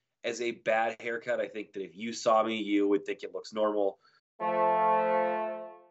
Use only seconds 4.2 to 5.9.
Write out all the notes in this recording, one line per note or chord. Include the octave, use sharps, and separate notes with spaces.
F3 A3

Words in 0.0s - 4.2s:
as a bad haircut. I think that if you saw me, you would think it looks normal.